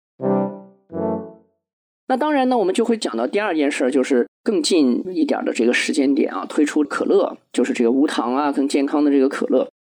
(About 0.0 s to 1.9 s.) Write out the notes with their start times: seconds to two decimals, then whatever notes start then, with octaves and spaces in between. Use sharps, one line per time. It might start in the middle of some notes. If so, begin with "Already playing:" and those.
0.20 C3 E3 G3 D4
0.90 F#2 E3 A3